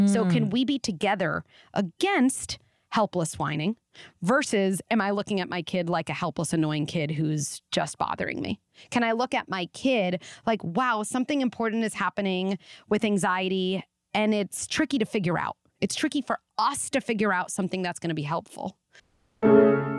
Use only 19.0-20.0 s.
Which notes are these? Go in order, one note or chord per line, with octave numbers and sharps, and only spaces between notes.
C#3 A3 A4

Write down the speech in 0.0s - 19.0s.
So can we be together against helpless whining versus am I looking at my kid like a helpless, annoying kid who's just bothering me? Can I look at my kid like, wow, something important is happening with anxiety and it's tricky to figure out? It's tricky for us to figure out something that's going to be helpful